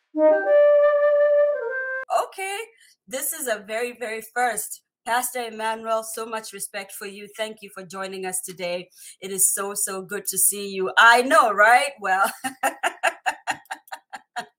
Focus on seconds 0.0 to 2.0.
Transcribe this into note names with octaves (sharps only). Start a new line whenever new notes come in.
D#4
G4
D5
D5
C5
A#4
C5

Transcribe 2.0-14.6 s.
okay. This is a very, very first. Pastor Emmanuel, so much respect for you. Thank you for joining us today. It is so, so good to see you. I know, right? Well,